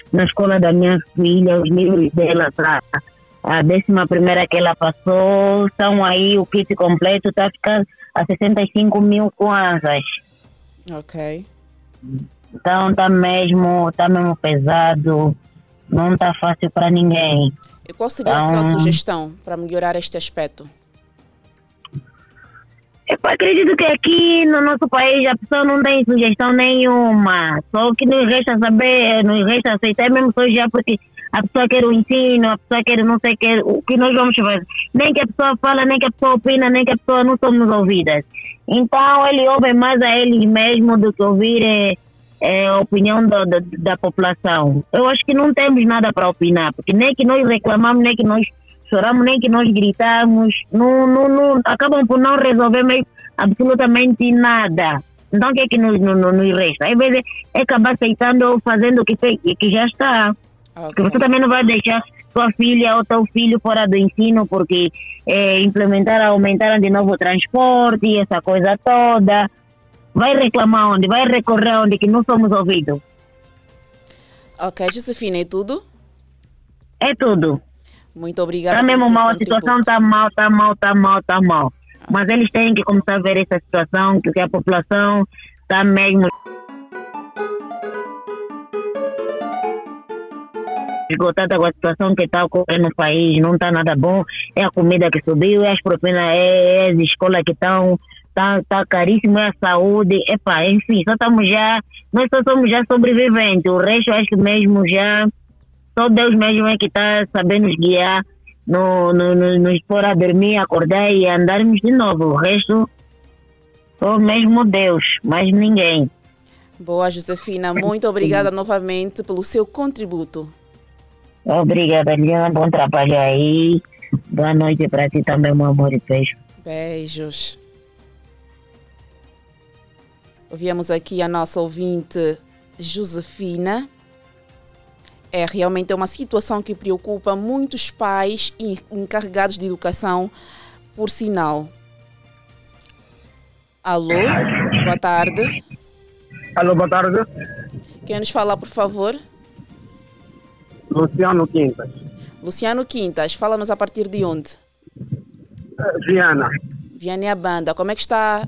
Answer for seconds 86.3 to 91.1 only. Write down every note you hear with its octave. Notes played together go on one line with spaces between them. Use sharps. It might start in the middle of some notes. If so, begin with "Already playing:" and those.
Already playing: B5
F#4 B4
C#4
F#4 B4
D4 A5
G#4 B4 G#5
D4
F5
G#4 B4 C#5
B4
D4
G#4 B4
D4
G#4 B4
D4 C#5
C#5
F4 A4 C#5
D5
D4 F5
F#5
F4 A4 G#5
D4
F4 A4
D4
F4 A4
F#5
C#4 G#5
F#5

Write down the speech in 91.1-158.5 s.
esgotada com a situação que está ocorrendo no país, não está nada bom. É a comida que subiu, é as propinas, é, é as escolas que estão, está tá caríssimo, é a saúde, epá, enfim, só estamos já, nós só somos já sobreviventes, o resto acho que mesmo já, só Deus mesmo é que está sabendo nos guiar no, no, no, nos pôr a dormir, acordar e andarmos de novo. O resto, só mesmo Deus, mais ninguém. Boa, Josefina. Muito obrigada novamente pelo seu contributo. Obrigada, Liana. Bom trabalho aí. Boa noite para ti também, meu amor e beijo. Beijos. Ouvimos aqui a nossa ouvinte Josefina é realmente uma situação que preocupa muitos pais e encarregados de educação, por sinal. Alô, boa tarde. Alô, boa tarde. Quem nos fala, por favor? Luciano Quintas. Luciano Quintas, fala-nos a partir de onde? Uh, Viana. Viana é a banda. Como é que está